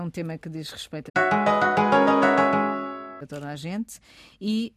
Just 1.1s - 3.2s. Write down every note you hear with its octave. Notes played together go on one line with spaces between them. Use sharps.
F#4 C#5 E5
G#3
G#3 B4 D#5
F#4
G#3 G#4 B4
C#4 A#4 C#5
C#4 B4 D#5
F#4 C#5 E5
G#3 C#5 E5
G#3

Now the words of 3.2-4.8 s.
a toda a gente. E